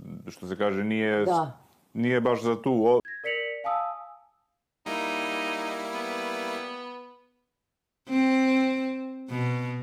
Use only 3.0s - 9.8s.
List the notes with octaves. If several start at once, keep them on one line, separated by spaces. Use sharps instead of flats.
G#6 A#6
A#4 D5 B6 C#7 F7 F#7
F5 G#5 A5 D#6 E6
G3 A#3 D#4 E4
B3
C4
B2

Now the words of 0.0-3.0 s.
što se kaže, nije, Da. nije baš za tu,